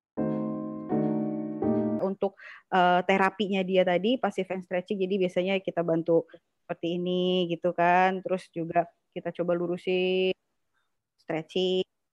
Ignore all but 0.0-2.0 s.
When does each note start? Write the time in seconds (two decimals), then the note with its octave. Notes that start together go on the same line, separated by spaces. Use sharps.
0.17 D#3 A3 C4 F#4 C5
0.89 D#3 A3 D4 F#4
1.62 A#2 A3 D#4 G4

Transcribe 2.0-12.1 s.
untuk uh, terapinya dia tadi passive and stretching. Jadi biasanya kita bantu seperti ini gitu kan. Terus juga kita coba lurusin stretching